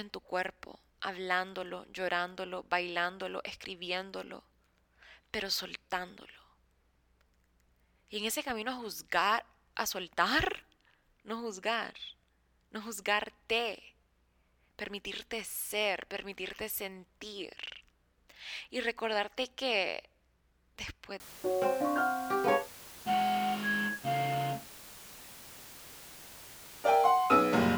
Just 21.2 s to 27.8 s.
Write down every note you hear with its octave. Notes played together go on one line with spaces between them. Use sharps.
F#4 C#5
C4 C5 G#5
D4 F5 C#6
F#5 F6 G6
G4
B3 G#4 C#5 F5 A5
G#3 E4 F#5
G#6
C#3 A3 F5
A#4 D5 E5 G5 G#5
F#5 C6
B1 B3 G#4 D#6 E6 D#7
F#1 C2 F#2 A#2